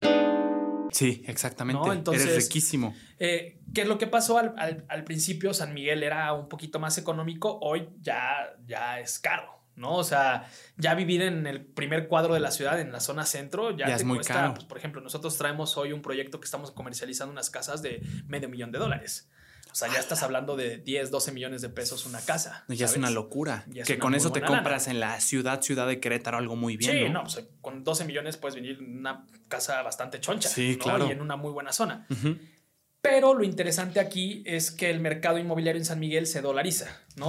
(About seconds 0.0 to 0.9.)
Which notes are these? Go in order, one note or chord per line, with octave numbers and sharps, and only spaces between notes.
G#3 B3 D4 D#4